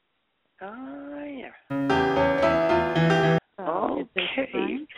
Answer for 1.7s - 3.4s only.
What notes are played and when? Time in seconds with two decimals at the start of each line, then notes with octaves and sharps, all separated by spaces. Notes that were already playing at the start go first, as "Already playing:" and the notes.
Already playing: C#3
1.90 E2 G4
2.16 E2 C#4
2.38 C#4
2.42 E2 E4
2.69 E2 F4
2.96 E3
3.10 G4
3.23 E3